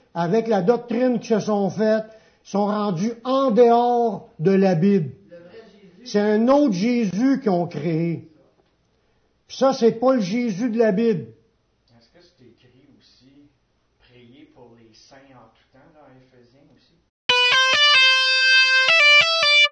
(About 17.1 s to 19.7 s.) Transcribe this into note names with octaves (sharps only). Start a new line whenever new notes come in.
B4
C5
D5
C5
E5
D5
E5
D5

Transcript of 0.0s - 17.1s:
avec la doctrine qui se sont faites, sont rendus en dehors de la Bible. C'est un autre Jésus qu'ils ont créé. Puis ça, c'est pas le Jésus de la Bible. Prier pour les saints,